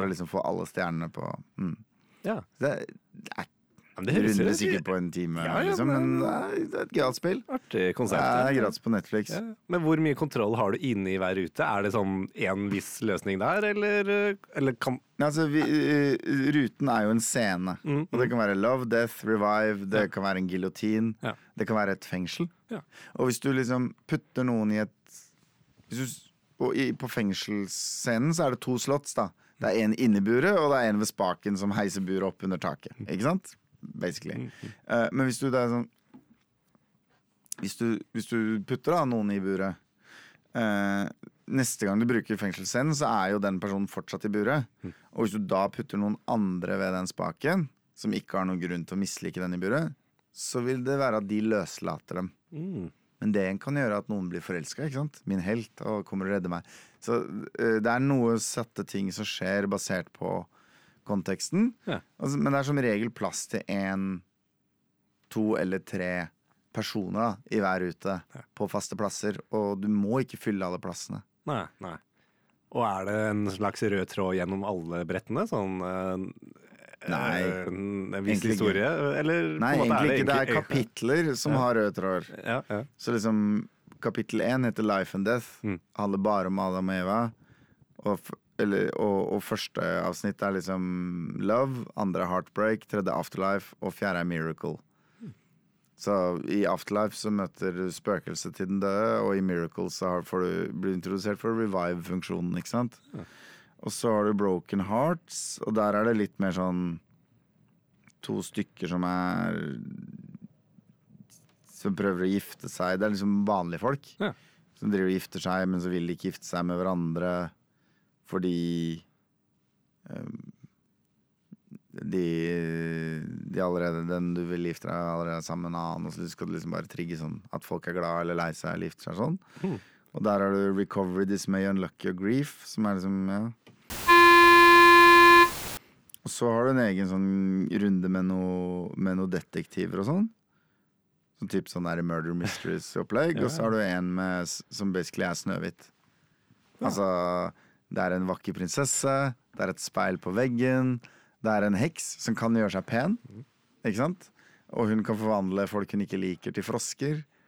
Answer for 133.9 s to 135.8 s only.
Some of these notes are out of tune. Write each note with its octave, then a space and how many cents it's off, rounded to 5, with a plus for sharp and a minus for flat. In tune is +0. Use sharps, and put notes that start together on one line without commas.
F4 -20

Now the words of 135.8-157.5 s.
Og så har du en egen sånn runde med noe, noe detektiver og sånn. Sånn typ sånn der murder mysteries-opplegg. Og så har du en med, som basically er Snøhvit. Altså, det er en vakker prinsesse, det er et speil på veggen, det er en heks som kan gjøre seg pen. Ikke sant? Og hun kan forvandle folk hun ikke liker, til frosker.